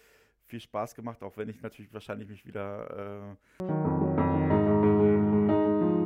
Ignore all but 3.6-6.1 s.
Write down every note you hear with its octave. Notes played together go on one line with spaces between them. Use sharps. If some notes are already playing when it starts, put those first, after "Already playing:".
Already playing: F#3
D#3
F2
F#3
F2
D#3
G#2 D#4
G#2
G#2
G#3
G#2
G#3
G#3 D#4
G#3
F3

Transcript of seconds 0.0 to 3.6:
viel Spaß gemacht, auch wenn ich natürlich wahrscheinlich mich wieder